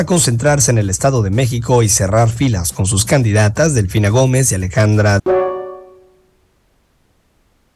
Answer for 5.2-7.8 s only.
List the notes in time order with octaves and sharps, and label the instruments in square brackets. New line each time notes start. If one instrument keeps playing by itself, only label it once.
[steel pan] F#4 C#5 D5